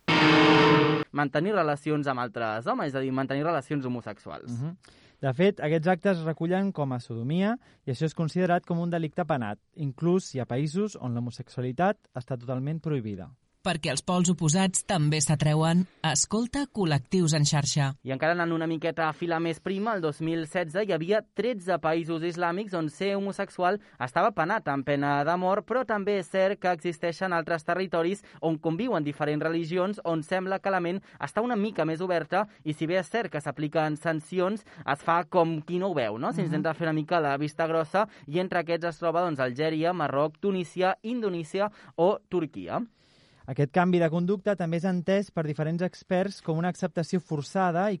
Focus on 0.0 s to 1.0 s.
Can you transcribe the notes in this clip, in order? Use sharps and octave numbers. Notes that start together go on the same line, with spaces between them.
D3 D#3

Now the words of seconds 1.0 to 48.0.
mantenir relacions amb altres homes, és a dir, mantenir relacions homosexuals. Mhm. De fet, aquests actes es recullen com a sodomia i això és considerat com un delicte penat. Inclús hi ha països on l'homosexualitat està totalment prohibida. Perquè els pols oposats també s'atreuen, escolta Col·lectius en xarxa. I encara anant una miqueta a fila més prima, el 2016 hi havia 13 països islàmics on ser homosexual estava penat amb pena de mort, però també és cert que existeixen altres territoris on conviuen diferents religions, on sembla que la ment està una mica més oberta i si bé és cert que s'apliquen sancions, es fa com qui no ho veu, no? S'intenta fer una mica la vista grossa i entre aquests es troba doncs, Algèria, Marroc, Tunísia, Indonísia o Turquia. Aquest canvi de conducta també és entès per diferents experts com una acceptació forçada i